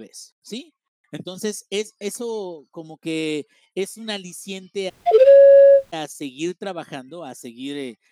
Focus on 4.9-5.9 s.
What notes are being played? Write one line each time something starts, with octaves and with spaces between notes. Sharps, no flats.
F5
A4
C5
C#5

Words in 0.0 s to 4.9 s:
vez, ¿sí? Entonces, es eso como que es un aliciente